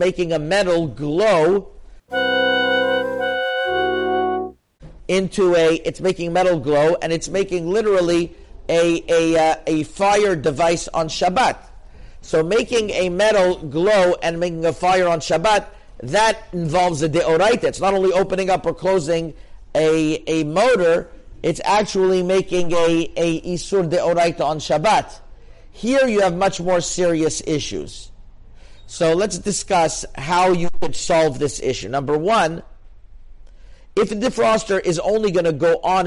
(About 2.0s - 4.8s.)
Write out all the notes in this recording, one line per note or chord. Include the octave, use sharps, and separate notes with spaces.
C2 C4 B4 C5 F#5
F#5
C2 F#4